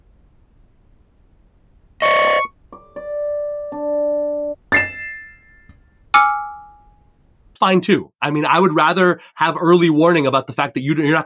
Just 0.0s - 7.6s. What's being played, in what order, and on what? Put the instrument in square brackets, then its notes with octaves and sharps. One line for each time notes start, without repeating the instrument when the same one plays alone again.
[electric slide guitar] C5 D5 D#5 [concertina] C#6
[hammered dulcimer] D6
D5
D4
[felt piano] A6 C7 E7
[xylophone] G#5 D6 E6 F6 C#7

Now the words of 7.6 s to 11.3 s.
fine too. I mean, I would rather have early warning about the fact that you, you're not